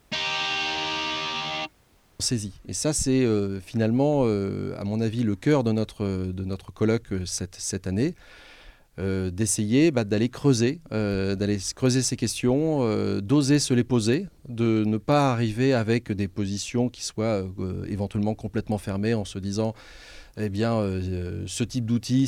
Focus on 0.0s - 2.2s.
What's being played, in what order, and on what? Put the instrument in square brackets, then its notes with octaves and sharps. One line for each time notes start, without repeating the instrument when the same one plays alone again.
[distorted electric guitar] D#4 G4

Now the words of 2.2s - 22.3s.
saisit. Et ça, c'est finalement, à mon avis, le cœur de notre, de notre colloque cette, cette année. Euh, d'essayer bah, d'aller creuser, euh, d'aller creuser ces questions, euh, d'oser se les poser, de ne pas arriver avec des positions qui soient euh, éventuellement complètement fermées en se disant eh bien, euh, ce type d'outil,